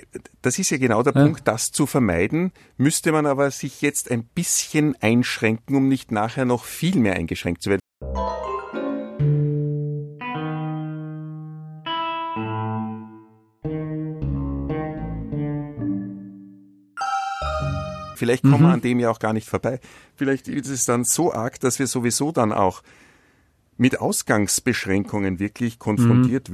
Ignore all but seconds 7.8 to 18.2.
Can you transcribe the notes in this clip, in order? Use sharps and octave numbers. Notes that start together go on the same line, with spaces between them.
C2
B4 C5 E5 A5 B5
D#5 A#5
G4 G#4 C6
F6
A3 C#4 E4 F#4 C5 D5
D3
B3
D#3
E4
A2
D#3
C#2
D#3
A1
D3
A#2 G3 D4
G5 E6 F6
D2 D#5 D#6
F#2 C#3 F#3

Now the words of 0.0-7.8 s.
das ist ja genau der ja. Punkt, das zu vermeiden, müsste man aber sich jetzt ein bisschen einschränken, um nicht nachher noch viel mehr eingeschränkt zu werden.